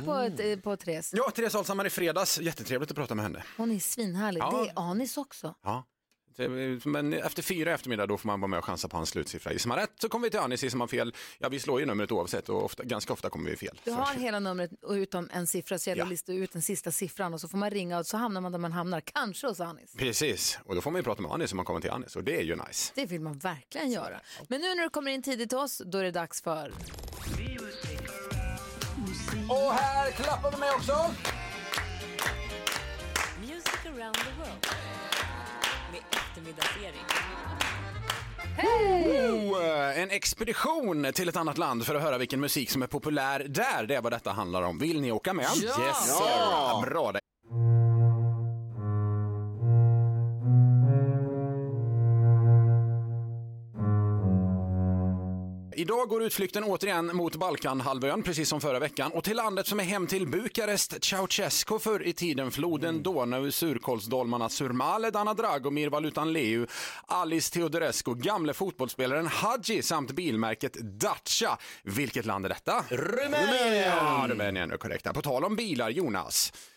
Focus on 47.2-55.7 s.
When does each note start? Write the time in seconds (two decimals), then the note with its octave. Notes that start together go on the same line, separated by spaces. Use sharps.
47.48 A#2
48.73 G#2
49.57 A#2
50.41 B2
50.82 C#3
51.24 C#3
51.66 A#2
53.75 G#2
54.17 F#2
54.58 F#2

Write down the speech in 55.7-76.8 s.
Idag går utflykten återigen mot Balkanhalvön, precis som förra veckan. Och till landet som är hem till Bukarest, Ceausescu förr i tiden, floden Donau, surkolsdolmarna Surmale, Dana Dragomir, valutan Leu, Alice Teodorescu, gamle fotbollsspelaren Hadji samt bilmärket Dacia. Vilket land är detta? Rumänien! Ja, Rumänien är korrekt. På tal om bilar, Jonas.